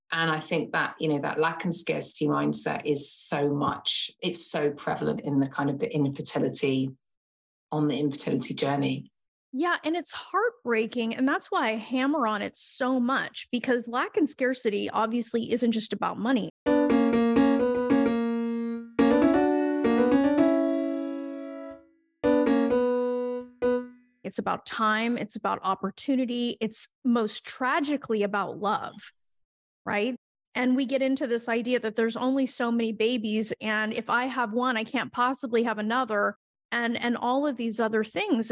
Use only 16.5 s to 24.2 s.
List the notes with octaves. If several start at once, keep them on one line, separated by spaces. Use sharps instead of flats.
B3 D4
A#3 C#4
A#3
A#3 C#4
B3
B3
A#3 C#4
A#3
A#3 C#4
B3 D4
C#4 E4
D4 F#4
A#3
B3
C#4
D4
C#4 E4
B3 D4
A#3 C#4
B3
B3